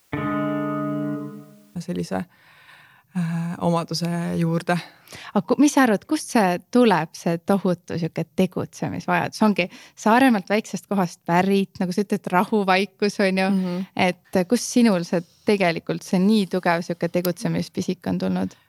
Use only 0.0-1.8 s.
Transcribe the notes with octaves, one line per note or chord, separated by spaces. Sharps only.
D3 G#3